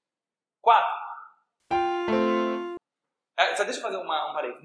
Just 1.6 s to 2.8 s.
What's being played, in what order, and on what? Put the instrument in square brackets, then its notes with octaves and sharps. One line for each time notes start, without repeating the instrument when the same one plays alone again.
[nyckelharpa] F4 [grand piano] G5
[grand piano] A3 C4